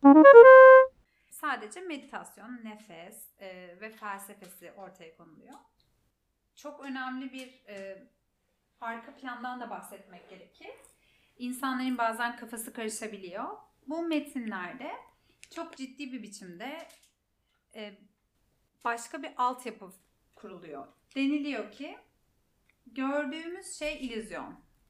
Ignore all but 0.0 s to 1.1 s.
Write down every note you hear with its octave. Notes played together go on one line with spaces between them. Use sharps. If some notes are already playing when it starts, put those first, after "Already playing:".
C#4
D#4
C#5
A#4
C5